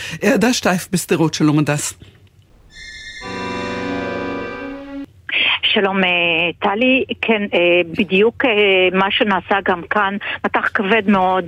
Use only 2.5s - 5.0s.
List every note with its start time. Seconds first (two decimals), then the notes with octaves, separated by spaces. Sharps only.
2.68 A6 A#6 C7
3.23 F#2 A#2 B3 G4
3.79 C#4